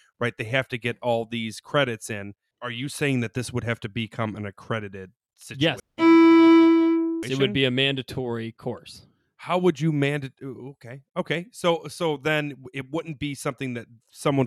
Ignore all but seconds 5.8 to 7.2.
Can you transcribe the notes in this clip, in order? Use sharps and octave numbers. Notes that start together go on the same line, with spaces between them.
E4